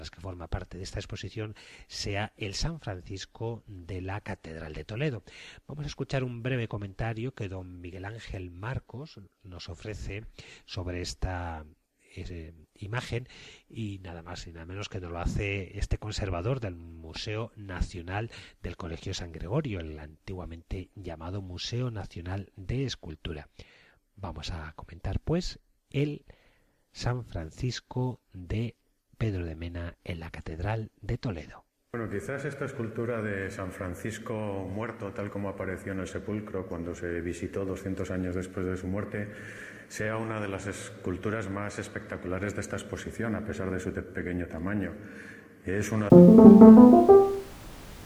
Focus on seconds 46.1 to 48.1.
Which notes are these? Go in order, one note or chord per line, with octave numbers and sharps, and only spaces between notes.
F3
A3
A3
G3
A3
B3
F4
G4